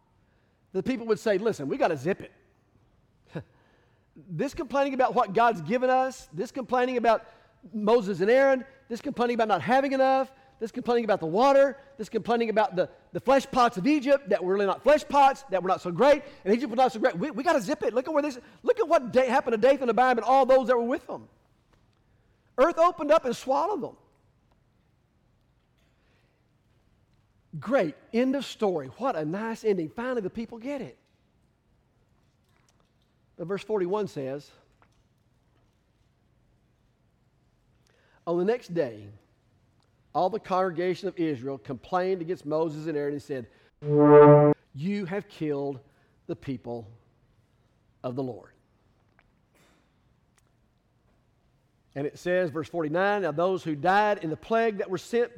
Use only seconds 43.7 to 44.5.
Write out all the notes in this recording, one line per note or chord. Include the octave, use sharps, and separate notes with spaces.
D3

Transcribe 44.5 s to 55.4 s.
You have killed the people of the Lord. And it says, verse 49 Now those who died in the plague that were sent